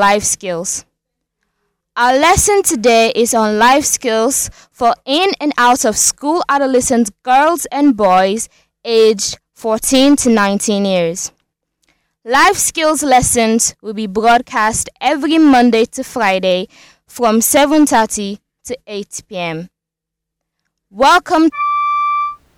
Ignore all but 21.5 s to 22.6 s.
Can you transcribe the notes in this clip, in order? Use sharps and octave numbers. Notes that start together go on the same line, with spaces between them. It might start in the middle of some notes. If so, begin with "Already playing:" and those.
D6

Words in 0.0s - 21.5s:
life skills. Our lesson today is on life skills for in and out of school adolescent girls and boys aged 14 to 19 years. Life skills lessons will be broadcast every Monday to Friday from 7:30 to 8 p.m. Welcome